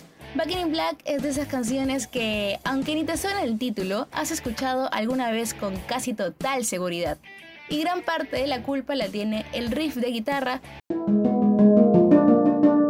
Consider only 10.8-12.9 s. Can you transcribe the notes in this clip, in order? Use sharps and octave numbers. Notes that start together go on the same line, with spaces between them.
E4
G#3
B3
G#3
G#3
A#3
F3
D4
A#3
D4
D4